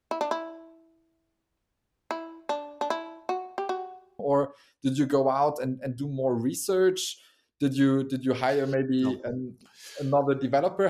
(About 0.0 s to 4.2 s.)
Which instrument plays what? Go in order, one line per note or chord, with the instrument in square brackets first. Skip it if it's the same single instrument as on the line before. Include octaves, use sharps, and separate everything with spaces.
[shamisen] E4
D4
E4
E4
D4
D4
E4
F#4
G4
F#4